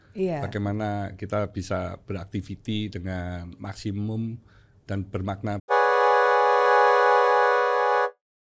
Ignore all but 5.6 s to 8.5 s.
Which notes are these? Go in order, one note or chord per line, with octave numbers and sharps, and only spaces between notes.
G#4 B4 C#5 D5 F#5 G#5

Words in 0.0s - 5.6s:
iya. bagaimana kita bisa beraktiviti dengan maksimum dan bermakna